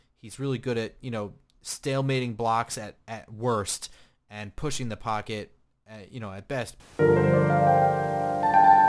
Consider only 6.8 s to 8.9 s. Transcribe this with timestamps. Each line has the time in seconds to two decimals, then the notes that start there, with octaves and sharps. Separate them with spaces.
6.99 G2 D3 F3 A#4
7.17 C5
7.33 D5
7.50 F5
7.67 G5
8.43 A5
8.54 G5
8.64 A5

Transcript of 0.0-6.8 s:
He's really good at you know stalemating blocks at at worst and pushing the pocket, uh, you know at best.